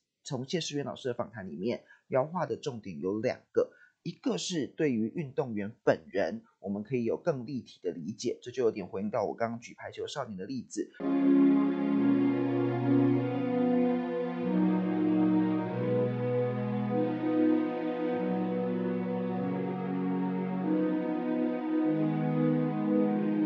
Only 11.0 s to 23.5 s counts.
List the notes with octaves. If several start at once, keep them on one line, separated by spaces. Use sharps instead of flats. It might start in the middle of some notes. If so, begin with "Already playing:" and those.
Already playing: F3 G#3 C#4 F4
B2 A#3 C#4 F4
F3 B3 F4
A#2 F#3 A#3 D#4
B2 G#3 B3
F3 B3 D#4
A#2 F#3 B3
C#3 F#3 A#3
F3 B3 D#4
D#3 G#3 B3
F3 G#3 D#4